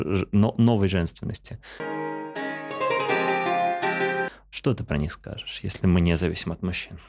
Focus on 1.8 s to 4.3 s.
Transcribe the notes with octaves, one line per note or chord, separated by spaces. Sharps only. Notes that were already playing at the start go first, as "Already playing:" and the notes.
Already playing: D#3 G#3 C#4 A#4
D#3 G#3 C#4
C#5
C5
A#4
G#4
F3 G#3 C4 G4
G4
F4
F3 G#3 C4 G4
G4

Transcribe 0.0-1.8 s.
но, новой женственности,